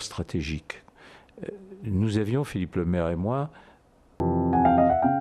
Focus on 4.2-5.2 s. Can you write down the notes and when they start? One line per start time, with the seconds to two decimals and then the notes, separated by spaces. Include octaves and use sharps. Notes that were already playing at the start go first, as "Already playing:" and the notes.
Already playing: F2 C3 E3
4.53 F#5 G#5
4.65 F5 G5
4.78 D#5 F5
4.89 E5 F#5
5.02 C#3 F5 G5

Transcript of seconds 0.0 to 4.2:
stratégique. Nous avions, Philippe Lemaire et moi,